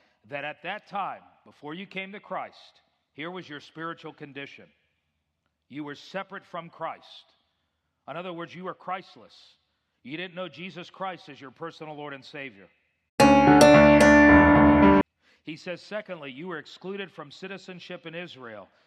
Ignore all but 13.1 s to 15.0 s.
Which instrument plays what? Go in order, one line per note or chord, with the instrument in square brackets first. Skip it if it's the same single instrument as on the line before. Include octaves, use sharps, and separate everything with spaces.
[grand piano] D2 [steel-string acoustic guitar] C#4
[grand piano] D3
[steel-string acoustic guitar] D4
[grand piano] D2
[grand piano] D2 [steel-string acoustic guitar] D4
[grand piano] E1
D2
G3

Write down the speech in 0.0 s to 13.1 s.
that at that time, before you came to Christ, here was your spiritual condition. You were separate from Christ. In other words, you were Christless. You didn't know Jesus Christ as your personal Lord and Savior.